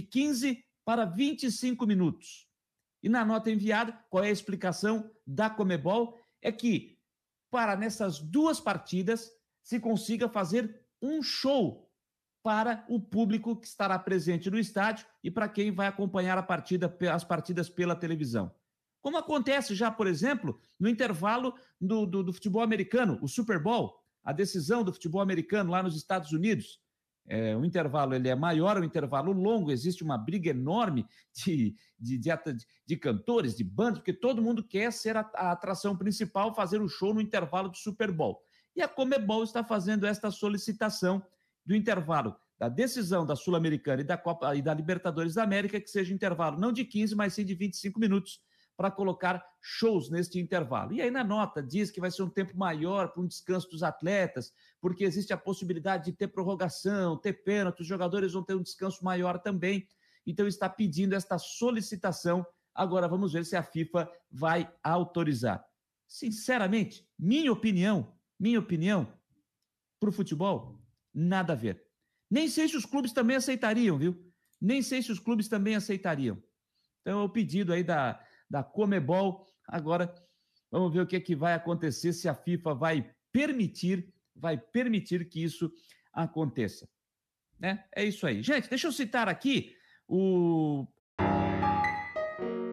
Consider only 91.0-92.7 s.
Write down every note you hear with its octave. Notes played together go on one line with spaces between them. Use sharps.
B1 E2 G2
G#5 D6
B6
D#5
F#3 A#3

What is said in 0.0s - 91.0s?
15 para 25 minutos. E na nota enviada, qual é a explicação da Comebol? É que para nessas duas partidas se consiga fazer um show para o público que estará presente no estádio e para quem vai acompanhar a partida, as partidas pela televisão. Como acontece já, por exemplo, no intervalo do, do, do futebol americano, o Super Bowl, a decisão do futebol americano lá nos Estados Unidos. É, o intervalo ele é maior, o intervalo longo, existe uma briga enorme de, de, de, de cantores, de bandas, porque todo mundo quer ser a, a, atração principal, fazer o show no intervalo do Super Bowl. E a Comebol está fazendo esta solicitação do intervalo da decisão da Sul-Americana e da Copa e da Libertadores da América, que seja intervalo não de 15, mas sim de 25 minutos, para colocar shows neste intervalo. E aí na nota diz que vai ser um tempo maior para um descanso dos atletas, porque existe a possibilidade de ter prorrogação, ter pênalti, os jogadores vão ter um descanso maior também. Então está pedindo esta solicitação. Agora vamos ver se a FIFA vai autorizar. Sinceramente, minha opinião, minha opinião, para o futebol, nada a ver. Nem sei se os clubes também aceitariam, viu? Nem sei se os clubes também aceitariam. Então é o pedido aí da, da Comebol. Agora, vamos ver o que, é que vai acontecer, se a FIFA vai permitir, vai permitir que isso aconteça. Né? É isso aí. Gente, deixa eu citar aqui o